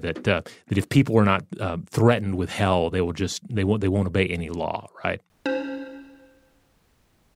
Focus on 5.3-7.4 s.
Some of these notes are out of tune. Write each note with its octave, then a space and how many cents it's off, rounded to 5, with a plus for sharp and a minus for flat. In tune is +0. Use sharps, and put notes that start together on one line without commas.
C#4 +0 C5 +0